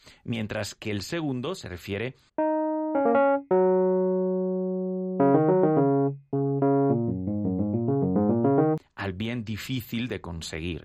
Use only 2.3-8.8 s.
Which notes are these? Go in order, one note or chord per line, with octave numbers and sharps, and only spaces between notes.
D#4
C#4
A#3
C#4
F#3
C#3
D#3
F#3
D#3
C#3
C#3
C#3
A#2
F#2
G#2
F#2
G#2
A#2
C#3
F#2
G#2
A#2
C#3
D#3